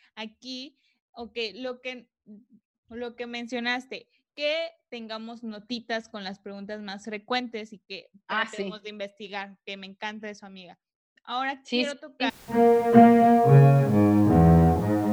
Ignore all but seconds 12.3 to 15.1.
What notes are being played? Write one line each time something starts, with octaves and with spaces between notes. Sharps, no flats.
A#3
A#3
C#3
G#2
E2
G#2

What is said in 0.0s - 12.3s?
aquí, ok, lo que, lo que mencionaste, que tengamos notitas con las preguntas más frecuentes y que ah, tratemos de investigar, que me encanta eso, amiga. Ahora quiero tocar.